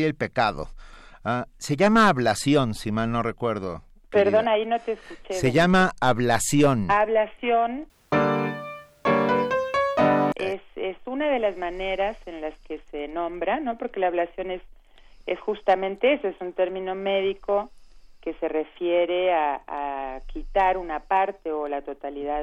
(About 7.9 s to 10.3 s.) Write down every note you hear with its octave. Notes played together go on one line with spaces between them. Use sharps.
D3 G3 A#3 D4 D5
D3 G3 A#3 D4 C#5
B4
C5
C#5
D3 G3 B3 D4 D#5